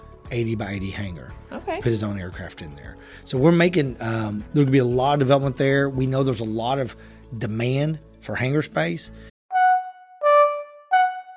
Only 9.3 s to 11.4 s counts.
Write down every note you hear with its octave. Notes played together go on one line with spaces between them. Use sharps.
F#5
D5
F#5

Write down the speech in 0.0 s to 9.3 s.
80 by 80 hangar Okay. put his own aircraft in there. So we're making um, there's be a lot of development there. We know there's a lot of demand for hangar space,